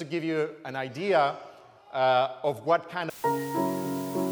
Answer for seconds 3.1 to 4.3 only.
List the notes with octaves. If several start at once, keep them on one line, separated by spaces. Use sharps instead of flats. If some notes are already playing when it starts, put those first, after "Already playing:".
C#3 A#4 A#5
F#3 C#4 E4
C#3
F#3 C#4 E4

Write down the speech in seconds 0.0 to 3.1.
to give you an idea uh, of what kind